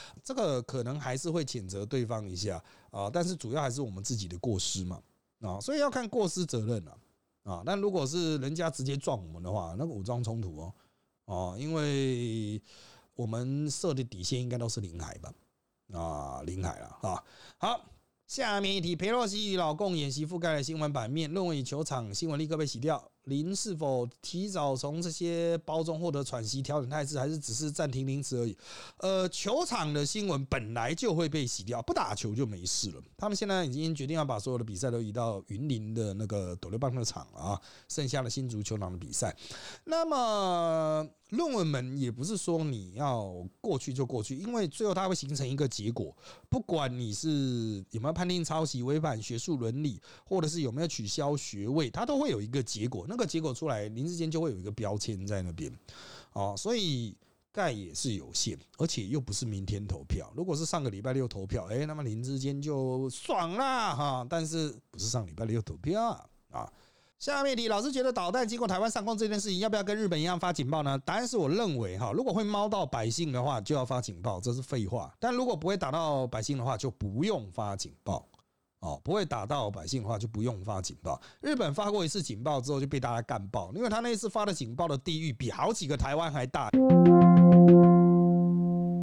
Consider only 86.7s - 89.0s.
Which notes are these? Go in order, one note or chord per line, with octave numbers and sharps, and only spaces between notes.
C4
F3
F4
F3
F3
F3
F4
F3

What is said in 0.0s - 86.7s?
这个可能还是会谴责对方一下啊。但是主要还是我们自己的过失嘛啊，所以要看过失责任了啊。但如果是人家直接撞我们的话，那个武装冲突哦哦，因为我们设的底线应该都是领海吧啊，领海了啊，好。下面一题：佩洛西与老公演习覆盖了新闻版面，论文与球场新闻立刻被洗掉。林是否提早从这些包中获得喘息、调整态势，还是只是暂停临时而已？呃，球场的新闻本来就会被洗掉，不打球就没事了。他们现在已经决定要把所有的比赛都移到云林的那个斗六棒球场了啊，剩下的新足球场的比赛。那么论文们也不是说你要过去就过去，因为最后它会形成一个结果，不管你是有没有判定抄袭、违反学术伦理，或者是有没有取消学位，它都会有一个结果。那那个结果出来，林志坚就会有一个标签在那边，哦，所以盖也是有限，而且又不是明天投票。如果是上个礼拜六投票，哎，那么林志坚就爽啦哈。但是不是上礼拜六投票啊？下面题，老师觉得导弹经过台湾上空这件事情，要不要跟日本一样发警报呢？答案是我认为哈，如果会猫到百姓的话，就要发警报，这是废话。但如果不会打到百姓的话，就不用发警报。哦，不会打到百姓的话，就不用发警报。日本发过一次警报之后，就被大家干爆，因为他那一次发的警报的地域比好几个台湾还大。